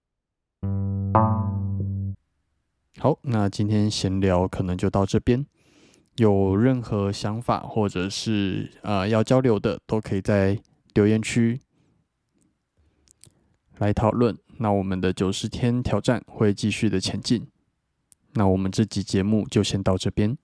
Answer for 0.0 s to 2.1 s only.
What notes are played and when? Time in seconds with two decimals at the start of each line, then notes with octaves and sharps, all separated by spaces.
0.63 G2
1.15 A2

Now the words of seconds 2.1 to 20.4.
好，那今天闲聊可能就到这边。有任何想法或者是呃要交流的，都可以在留言区来讨论。那我们的九十天挑战会继续的前进。那我们这集节目就先到这边。